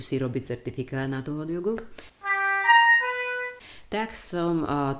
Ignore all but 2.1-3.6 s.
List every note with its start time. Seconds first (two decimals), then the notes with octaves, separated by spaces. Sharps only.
2.24 G4
2.65 A#5
3.02 B4